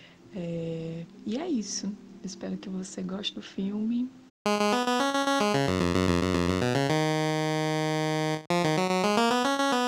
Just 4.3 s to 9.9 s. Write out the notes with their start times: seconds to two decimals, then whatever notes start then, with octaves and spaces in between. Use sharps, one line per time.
4.46 G#3
4.60 G#3
4.73 B3
4.86 B3
5.00 C#4
5.14 C#4
5.26 C#4
5.40 G#3
5.54 C#3
5.67 F#2
5.80 F2
5.94 F#2
6.07 F2
6.21 F#2
6.35 F2
6.48 F#2
6.61 B2
6.75 C#3
6.89 D#3
8.50 F3
8.63 D#3
8.77 F#3
8.90 F#3
9.04 G#3
9.17 A#3
9.31 B3
9.45 C#4
9.59 C#4
9.72 B3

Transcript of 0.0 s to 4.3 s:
É, e é isso. Espero que você goste do filme.